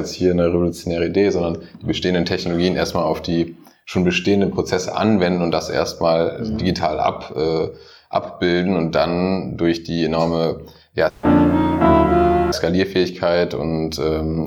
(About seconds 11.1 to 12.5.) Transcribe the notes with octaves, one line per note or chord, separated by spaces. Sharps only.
F2 D3 F3 A#3 C#4 D4
D#4
D#2 D3 F#3 E4
F4